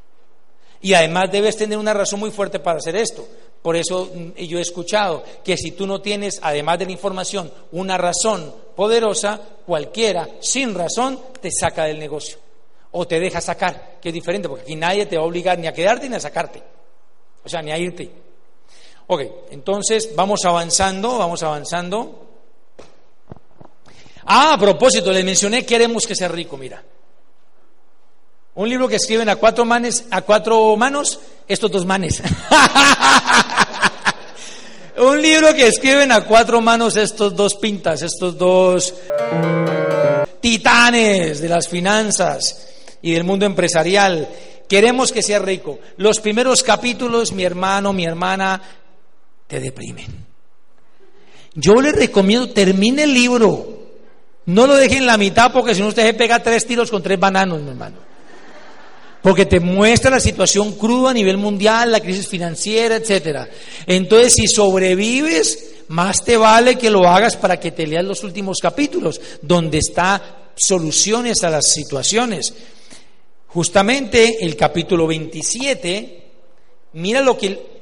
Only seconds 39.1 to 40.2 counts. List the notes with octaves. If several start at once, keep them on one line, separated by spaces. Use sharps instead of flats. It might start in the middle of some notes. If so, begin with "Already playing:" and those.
Already playing: D3
A#3
E3
F3
D#3 F#3
D4
C#3